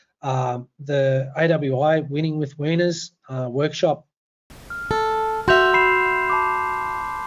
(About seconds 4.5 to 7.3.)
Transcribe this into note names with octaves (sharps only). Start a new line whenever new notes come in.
F6
A4
F#4 E5 C6 G6 F7
B5 C7 E7
A5 B5 D6